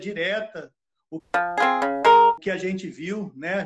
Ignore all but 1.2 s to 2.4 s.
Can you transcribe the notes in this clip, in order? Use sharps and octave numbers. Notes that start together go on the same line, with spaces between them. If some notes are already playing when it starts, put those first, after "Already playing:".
F3
C4 F4 G#4
C#3
G#3 D#4 A#4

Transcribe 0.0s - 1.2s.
direta o